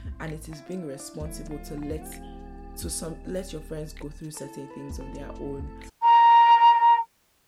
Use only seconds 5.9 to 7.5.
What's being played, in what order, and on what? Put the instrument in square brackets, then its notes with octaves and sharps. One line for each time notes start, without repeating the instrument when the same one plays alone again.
[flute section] A#5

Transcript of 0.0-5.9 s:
and it is being responsible to let to some let your friends go through certain things on their own.